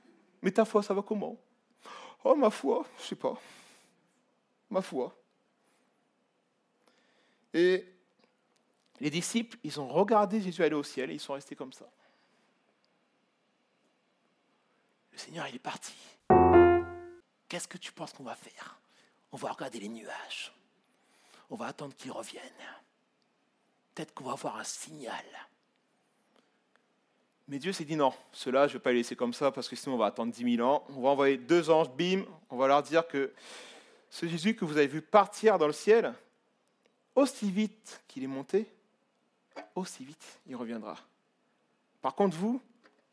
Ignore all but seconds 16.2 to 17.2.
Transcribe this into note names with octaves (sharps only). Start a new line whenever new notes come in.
F2 F#4
F4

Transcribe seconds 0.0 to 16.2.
Mais ta foi, ça va comment? Oh, ma foi, je sais pas. Ma foi. Et les disciples, ils ont regardé Jésus aller au ciel et ils sont restés comme ça. Le Seigneur, il est parti.